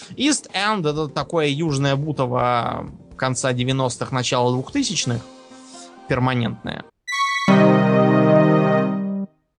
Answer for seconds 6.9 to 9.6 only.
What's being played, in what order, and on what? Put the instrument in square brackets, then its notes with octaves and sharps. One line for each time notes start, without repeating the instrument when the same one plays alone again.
[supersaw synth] C#6 B6
[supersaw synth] C3 D#3 D#5 [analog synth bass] G3